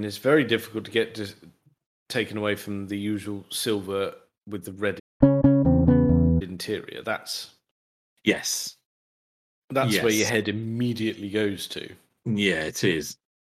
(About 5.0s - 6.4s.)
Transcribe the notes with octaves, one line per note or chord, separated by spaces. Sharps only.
C#3 C#4
C#3 C#4
E2 C4
C#3 B3
E2